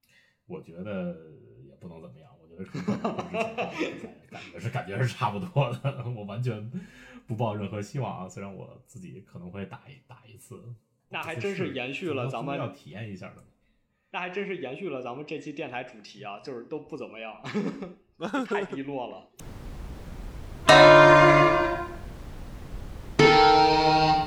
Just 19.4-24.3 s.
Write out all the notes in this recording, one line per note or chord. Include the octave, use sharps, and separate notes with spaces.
D3 D#4 F4 C#5 F#5 B5
D#3 A4